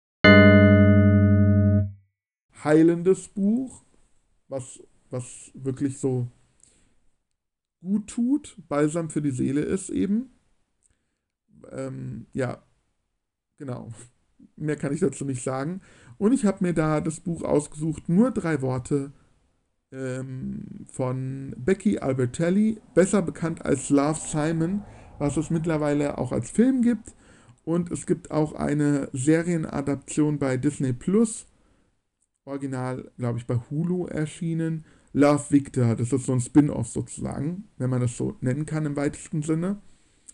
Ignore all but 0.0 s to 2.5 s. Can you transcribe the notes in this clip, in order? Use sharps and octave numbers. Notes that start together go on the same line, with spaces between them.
G2 G#3 D#5 F#6 A6 C7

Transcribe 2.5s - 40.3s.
heilendes Buch, was, was wirklich so gut tut, Balsam für die Seele ist eben. Ähm, ja, genau. Mehr kann ich dazu nicht sagen. Und ich habe mir da das Buch ausgesucht, nur drei Worte ähm, von Becky Albertelli, besser bekannt als Love Simon, was es mittlerweile auch als Film gibt. Und es gibt auch eine Serienadaption bei Disney Plus. Original, glaube ich, bei Hulu erschienen. Love Victor, das ist so ein Spin-off sozusagen, wenn man das so nennen kann im weitesten Sinne.